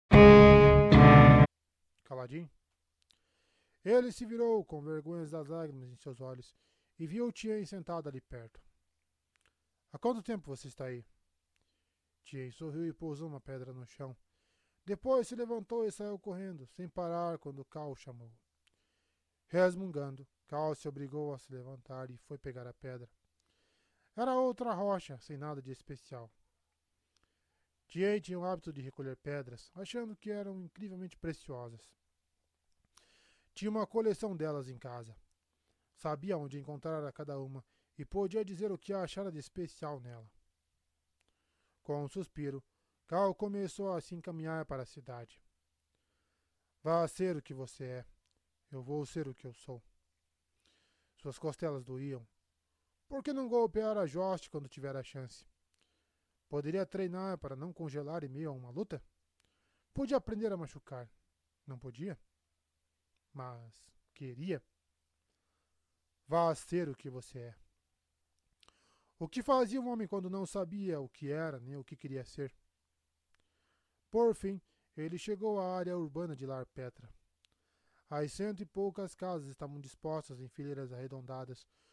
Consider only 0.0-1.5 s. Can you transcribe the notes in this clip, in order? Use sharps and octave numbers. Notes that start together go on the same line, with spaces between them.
D1 C#2 G#3
C#2 B2 D3 D#3